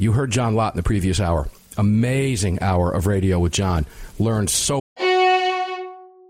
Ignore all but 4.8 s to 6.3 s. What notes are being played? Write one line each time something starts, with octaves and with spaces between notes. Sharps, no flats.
F#4